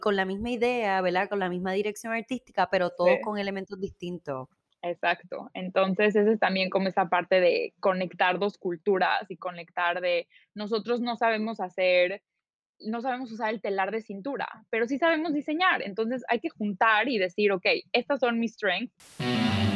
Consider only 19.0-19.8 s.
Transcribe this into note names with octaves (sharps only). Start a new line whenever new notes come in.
B2
A2
G2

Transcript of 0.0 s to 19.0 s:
con la misma idea, ¿verdad? Con la misma dirección artística, pero todos con elementos distintos. Exacto. Entonces, esa es también como esa parte de conectar dos culturas y conectar de nosotros no sabemos hacer no sabemos usar el telar de cintura, pero sí sabemos diseñar. Entonces hay que juntar y decir, ok, estas son mis strengths,